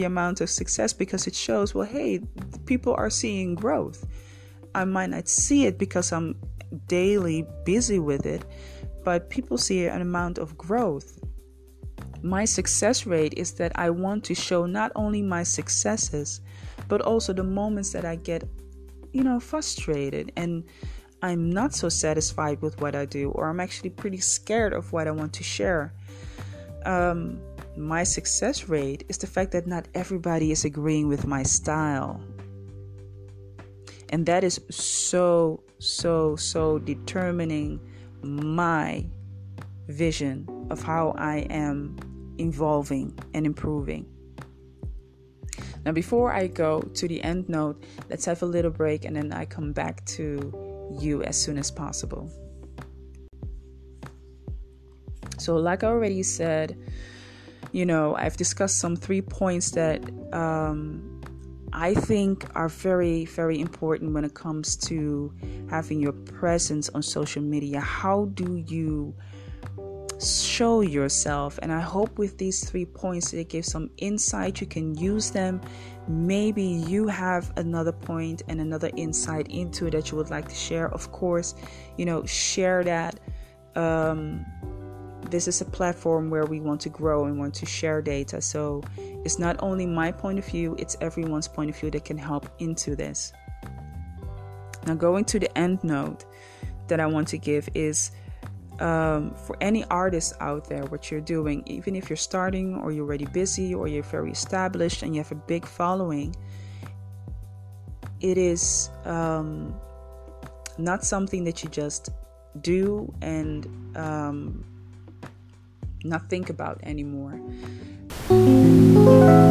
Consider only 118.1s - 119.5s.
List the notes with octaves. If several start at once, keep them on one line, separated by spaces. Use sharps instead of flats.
A2 F#4
C4
E3
A2
A2 G#4
C5
C4
F#5
E3 E5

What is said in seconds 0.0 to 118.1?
amount of success because it shows, well, hey, people are seeing growth. I might not see it because I'm daily busy with it, but people see an amount of growth. My success rate is that I want to show not only my successes, but also the moments that I get, you know, frustrated and I'm not so satisfied with what I do, or I'm actually pretty scared of what I want to share. Um, my success rate is the fact that not everybody is agreeing with my style. And that is so, so, so determining my vision of how I am evolving and improving. Now, before I go to the end note, let's have a little break and then I come back to you as soon as possible. So, like I already said, you know, I've discussed some three points that um, I think are very, very important when it comes to having your presence on social media. How do you show yourself? And I hope with these three points it gives some insight. You can use them. Maybe you have another point and another insight into it that you would like to share. Of course, you know, share that. Um, this is a platform where we want to grow and want to share data. So it's not only my point of view, it's everyone's point of view that can help into this. Now, going to the end note that I want to give is um, for any artists out there, what you're doing, even if you're starting or you're already busy or you're very established and you have a big following, it is um, not something that you just do and um, not think about anymore.